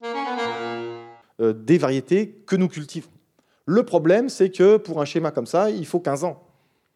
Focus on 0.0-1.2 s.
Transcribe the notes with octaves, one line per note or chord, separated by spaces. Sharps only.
A#3
C#4
B3
A#3
A#2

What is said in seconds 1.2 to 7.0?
des variétés que nous cultivons. Le problème, c'est que pour un schéma comme ça, il faut 15 ans.